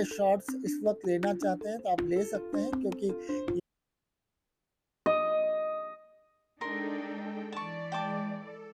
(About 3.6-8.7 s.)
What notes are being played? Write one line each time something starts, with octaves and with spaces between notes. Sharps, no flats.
D#5
G#3 D4 D#4 A4 A#4 G5 C6
E3 D5 A5 C#6
G#3 G5 A5 D6
A4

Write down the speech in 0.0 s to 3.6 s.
शॉर्ट्स इस वक्त लेना चाहते हैं तो आप ले सकते हैं, क्योंकि